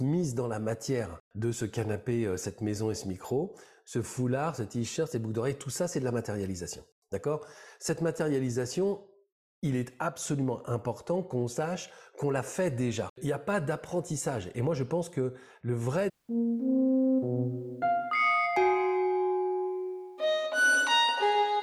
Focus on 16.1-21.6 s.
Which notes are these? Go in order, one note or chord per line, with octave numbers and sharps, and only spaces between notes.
A#3
C4
B2
F5
D#6 C7 C#7
F#4 G#5
D#5
F#6
A#5
G#4